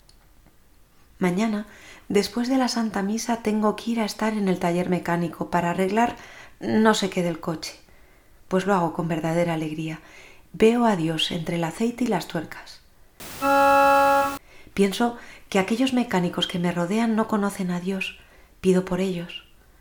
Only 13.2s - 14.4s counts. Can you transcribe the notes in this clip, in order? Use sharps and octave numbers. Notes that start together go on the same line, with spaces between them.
C#4 E6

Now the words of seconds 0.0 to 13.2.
Mañana, después de la Santa Misa, tengo que ir a estar en el taller mecánico para arreglar no sé qué del coche. Pues lo hago con verdadera alegría. Veo a Dios entre el aceite y las tuercas.